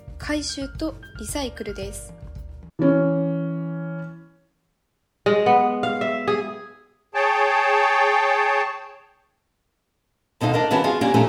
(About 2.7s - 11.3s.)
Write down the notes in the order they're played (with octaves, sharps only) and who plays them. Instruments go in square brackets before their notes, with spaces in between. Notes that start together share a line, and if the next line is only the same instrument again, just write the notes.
[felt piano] E3 C#4
[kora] G#3
B3
F5
E5
G#4
[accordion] G#4 C#5 G5 A5
[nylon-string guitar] D2 B2 D3 D#4 F5
D4 A#4 D#5
C#3 E3 B3 C#4 F#4 A5
F4 F#4 G#4 F5
A#3 C#4 D4 F#4 G4
A#2 F3 A3 C#4 D#4 G4